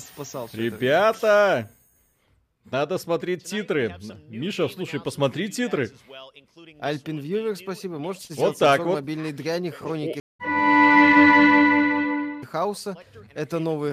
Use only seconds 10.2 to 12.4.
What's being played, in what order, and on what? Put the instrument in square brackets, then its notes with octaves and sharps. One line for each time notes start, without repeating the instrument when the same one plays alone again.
[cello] D4 B4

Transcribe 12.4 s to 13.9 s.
Хаоса. Это новый